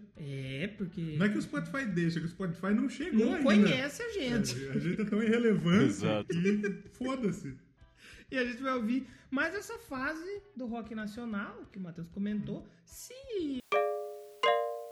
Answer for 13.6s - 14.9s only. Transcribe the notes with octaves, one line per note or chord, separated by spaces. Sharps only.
G#4 D5 F5 D6 D7
A#4 D5 F5 C6 C7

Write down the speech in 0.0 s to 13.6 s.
É, porque Não é que o Spotify deixa, que o Spotify não chegou não ainda. conhece a gente. É, A gente é tão irrelevante Exato. que foda-se. E a gente vai ouvir mais essa fase do rock nacional, que o Matheus comentou. Se